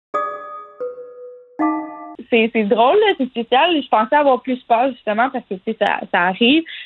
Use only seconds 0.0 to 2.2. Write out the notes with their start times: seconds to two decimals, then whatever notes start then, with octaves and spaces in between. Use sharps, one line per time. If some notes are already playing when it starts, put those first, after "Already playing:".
0.14 G#4 D5 D#6
0.80 B4
1.59 D#4 D#5 F5 A5 D6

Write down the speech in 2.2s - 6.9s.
C'est, drôle, c'est spécial. Je pensais avoir plus peur justement parce que ça, ça arrive.